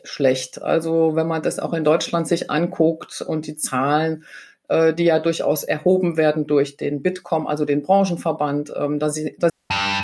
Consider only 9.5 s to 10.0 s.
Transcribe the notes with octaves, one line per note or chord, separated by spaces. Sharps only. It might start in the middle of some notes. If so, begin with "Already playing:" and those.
G2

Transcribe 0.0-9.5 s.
schlecht. Also wenn man das auch in Deutschland sich anguckt und die Zahlen, äh, die ja durchaus erhoben werden durch den Bitkom, also den Branchenverband, ähm, da, da